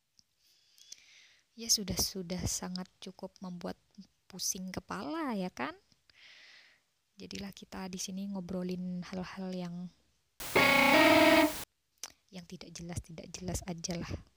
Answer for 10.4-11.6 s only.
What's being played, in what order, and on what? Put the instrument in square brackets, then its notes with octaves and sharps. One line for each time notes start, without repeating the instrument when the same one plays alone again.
[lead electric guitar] C4 C#5
D#4 E4